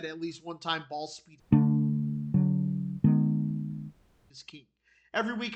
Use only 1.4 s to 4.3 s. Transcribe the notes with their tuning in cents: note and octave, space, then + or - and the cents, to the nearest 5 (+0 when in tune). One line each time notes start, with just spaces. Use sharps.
D3 -15 A3 +0 D4 +0
D3 -30 F#3 +0
D#3 -35 G#3 +25 B3 +0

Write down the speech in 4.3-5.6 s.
is king. Every week